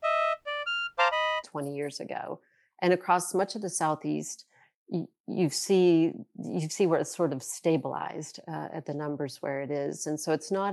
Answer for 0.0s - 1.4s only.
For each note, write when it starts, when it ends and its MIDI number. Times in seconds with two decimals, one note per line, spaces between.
0.03 0.33 75
0.03 0.33 76
0.46 0.62 74
0.66 0.86 89
0.99 1.08 72
0.99 1.08 77
0.99 1.08 81
0.99 1.08 82
0.99 1.08 84
0.99 1.08 86
1.12 1.38 75
1.12 1.38 83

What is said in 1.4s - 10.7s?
20 years ago. And across much of the Southeast, you, you see you see where it's sort of stabilized uh, at the numbers where it is, and so it's not